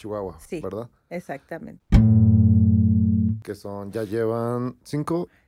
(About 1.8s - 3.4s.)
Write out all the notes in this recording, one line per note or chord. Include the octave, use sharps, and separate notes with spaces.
F#2 A2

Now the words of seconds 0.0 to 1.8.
Chihuahua, sí, ¿verdad? Exactamente.